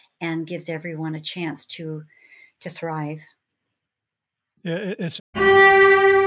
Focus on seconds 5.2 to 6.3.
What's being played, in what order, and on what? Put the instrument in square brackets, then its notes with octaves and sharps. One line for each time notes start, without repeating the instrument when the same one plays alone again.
[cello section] G4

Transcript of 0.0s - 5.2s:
and gives everyone a chance to to thrive. Yeah, it's